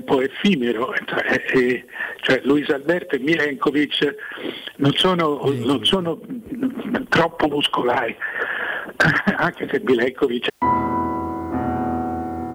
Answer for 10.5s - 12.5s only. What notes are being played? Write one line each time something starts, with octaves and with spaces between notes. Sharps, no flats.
F1 E2 B2 B5
F1 E2 B2
B2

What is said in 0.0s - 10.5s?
po' effimero, cioè, eh, cioè Luis Alberto e Milenkovic non sono, non sono troppo muscolari, anche se Milenkovic